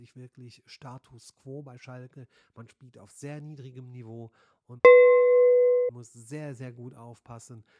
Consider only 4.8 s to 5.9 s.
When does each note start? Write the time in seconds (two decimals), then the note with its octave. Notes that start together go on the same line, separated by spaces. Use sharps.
4.85 B4